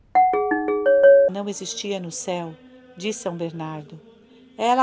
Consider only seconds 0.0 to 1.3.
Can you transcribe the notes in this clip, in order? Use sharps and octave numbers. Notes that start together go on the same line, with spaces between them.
F#5
G#4
D#4
G#4
C#5
C#5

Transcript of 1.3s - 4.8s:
não existia no céu, diz São Bernardo. Ela